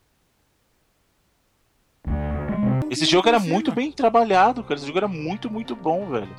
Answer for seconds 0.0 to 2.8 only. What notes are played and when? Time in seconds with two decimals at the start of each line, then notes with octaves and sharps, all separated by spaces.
2.07 D2
2.31 D2
2.49 G#3
2.62 C3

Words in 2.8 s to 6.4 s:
Esse jogo era muito bem trabalhado, cara. Esse jogo era muito, muito bom, velho.